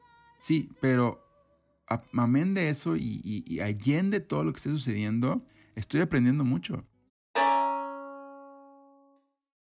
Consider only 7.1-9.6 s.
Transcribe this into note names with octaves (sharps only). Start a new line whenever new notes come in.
C#4 D5 E5 A#5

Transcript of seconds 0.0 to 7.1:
Sí, pero amén de eso y, y, allende todo lo que está sucediendo, estoy aprendiendo mucho.